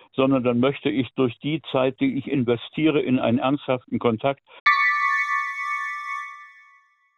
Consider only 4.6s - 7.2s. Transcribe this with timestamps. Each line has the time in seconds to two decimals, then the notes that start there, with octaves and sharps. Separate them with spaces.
4.66 C#6 D6 A6 B6 C#7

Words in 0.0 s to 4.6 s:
sondern dann möchte ich durch die Zeit, die ich investiere in einen ernsthaften Kontakt,